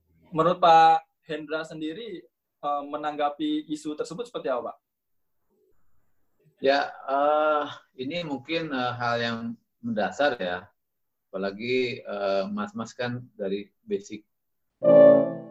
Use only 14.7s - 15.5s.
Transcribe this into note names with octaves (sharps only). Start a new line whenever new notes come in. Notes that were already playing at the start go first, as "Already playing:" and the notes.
C3 E3 A3 C#4 C5 D5